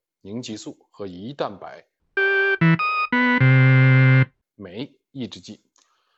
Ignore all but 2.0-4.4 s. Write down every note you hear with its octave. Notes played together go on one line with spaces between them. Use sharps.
G4
E3
D#6
B3
C3